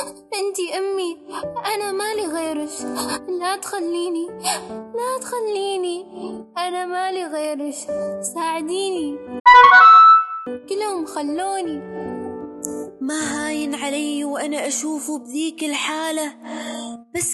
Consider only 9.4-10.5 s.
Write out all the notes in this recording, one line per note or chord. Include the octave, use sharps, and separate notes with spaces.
B5
B4
C#6
F#5
E6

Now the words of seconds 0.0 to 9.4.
أنتي أمي. أنا مالي غيرك لا تخليني. لا تخليني. أنا مالي غيرك ساعديني.